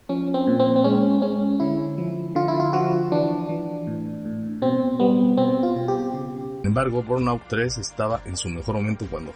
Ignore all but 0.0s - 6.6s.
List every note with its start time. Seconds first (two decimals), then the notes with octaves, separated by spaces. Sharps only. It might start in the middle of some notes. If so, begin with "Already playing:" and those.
0.09 F3 C#4
0.34 C4
0.47 A#2
0.59 C4
0.76 C4
0.84 G#3 C#4
1.22 G#3 C#4
1.60 D3 E4
1.98 F3
2.35 D3 F4
2.48 E4
2.60 F4
2.73 F3 F#4
3.12 E3 D4
3.49 E3
3.87 A2
4.25 A2
4.62 B2 C4
5.00 G3 B3
5.37 B2 C4
5.63 F4
5.76 B2
5.88 G4
6.14 C#3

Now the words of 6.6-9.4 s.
embargo, Burnout 3 estaba en su mejor momento cuando